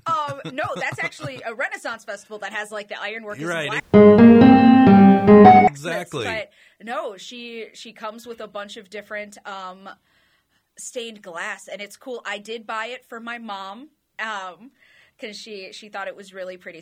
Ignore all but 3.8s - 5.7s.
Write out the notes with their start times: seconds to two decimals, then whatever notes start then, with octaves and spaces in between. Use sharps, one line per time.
3.94 G#3
4.18 A#3
4.41 C4
4.87 G3
5.27 G#3
5.45 F#5